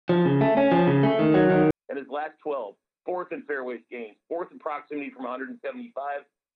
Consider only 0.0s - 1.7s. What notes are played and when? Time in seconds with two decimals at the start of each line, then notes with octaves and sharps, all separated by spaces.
0.09 F3
0.25 C#3
0.41 A3
0.57 C#4
0.72 F3
0.87 C#3
1.03 A3
1.19 D#3
1.34 F#3
1.50 D#3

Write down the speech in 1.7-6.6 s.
and his last 12, fourth in fairways gained, fourth in proximity from 175.